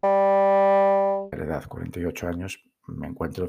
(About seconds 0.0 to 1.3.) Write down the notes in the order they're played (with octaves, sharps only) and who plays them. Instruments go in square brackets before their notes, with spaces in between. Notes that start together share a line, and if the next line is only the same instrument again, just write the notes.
[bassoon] G3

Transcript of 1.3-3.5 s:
edad, 48 años, me encuentro